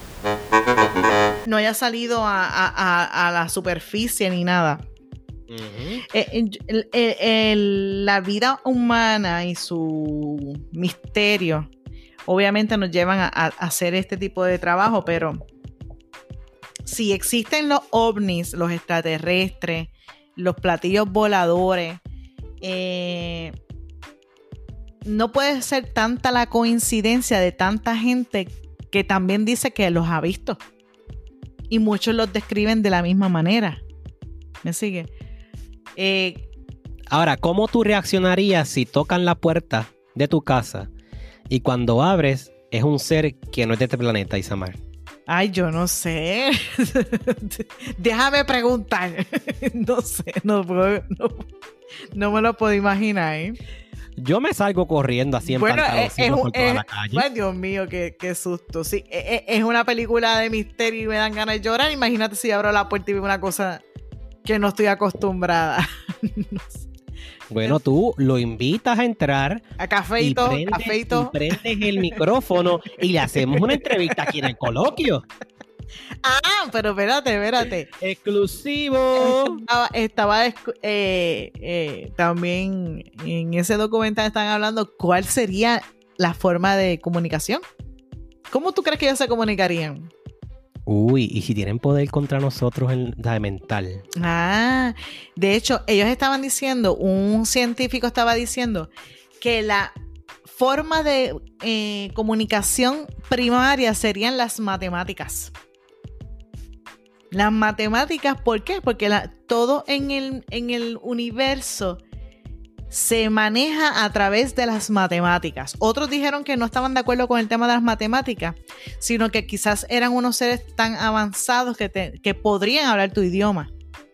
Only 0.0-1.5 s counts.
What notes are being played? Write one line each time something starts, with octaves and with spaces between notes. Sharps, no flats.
G#2
A2
B2
A2
G#2
F#2
A2
G#2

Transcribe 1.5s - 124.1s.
No, haya salido a, la superficie ni nada. Eh, la vida humana y su misterio obviamente nos llevan a, hacer este tipo de trabajo, pero si existen los ovnis, los extraterrestres, los platillos voladores, eh, no puede ser tanta la coincidencia de tanta gente que también dice que los ha visto. Y muchos los describen de la misma manera. ¿Me sigue? Eh, Ahora, ¿cómo tú reaccionarías si tocan la puerta de tu casa y cuando abres es un ser que no es de este planeta, Isamar? Ay, yo no sé. Déjame preguntar. no sé, no, no, me lo puedo imaginar. ¿eh? Yo me salgo corriendo así en bueno, es, por toda la calle. Ay, Dios mío, qué, susto. Sí, e, e, es, una película de misterio y me dan ganas de llorar. Imagínate si abro la puerta y veo una cosa que no estoy acostumbrada. Bueno, tú lo invitas a entrar. A cafeito, y prendes, prendes el micrófono y le hacemos una entrevista aquí en el coloquio. Ah, pero espérate, espérate. Exclusivo. Estaba, eh, eh, también en ese documental están hablando cuál sería la forma de comunicación. ¿Cómo tú crees que ellos se comunicarían? Uy, ¿y si tienen poder contra nosotros en la mental? Ah, de hecho, ellos estaban diciendo, un científico estaba diciendo que la forma de eh, comunicación primaria serían las matemáticas. Las matemáticas, ¿por qué? Porque todo en el, en el universo se maneja a través de las matemáticas. Otros dijeron que no estaban de acuerdo con el tema de las matemáticas, sino que quizás eran unos seres tan avanzados que, que podrían hablar tu idioma.